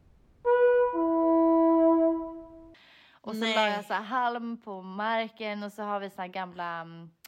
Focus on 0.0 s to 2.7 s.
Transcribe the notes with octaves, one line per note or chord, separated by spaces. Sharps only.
B4
E4